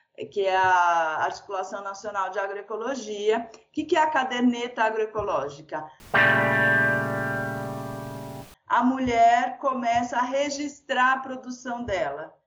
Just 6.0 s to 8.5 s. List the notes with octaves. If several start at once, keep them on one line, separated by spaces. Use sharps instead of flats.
A#2 C#3 G3 A3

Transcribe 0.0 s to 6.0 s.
que é a Articulação Nacional de Agroecologia. O que é a caderneta agroecológica?